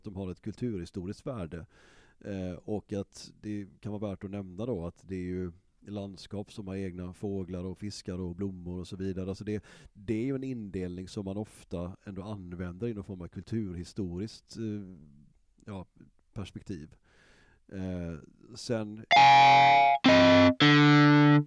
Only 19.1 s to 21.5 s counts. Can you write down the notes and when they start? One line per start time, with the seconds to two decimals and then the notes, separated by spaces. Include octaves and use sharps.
19.12 F5 G#5
20.06 C4 D#5
20.62 D3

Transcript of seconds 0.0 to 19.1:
de har ett kulturhistoriskt värde eh, och att det kan vara värt att nämna då att det är ju landskap som har egna fåglar och fiskar och blommor och så vidare. Alltså det, det är ju en indelning som man ofta ändå använder i någon form av kulturhistoriskt eh, ja, perspektiv. Eh, sen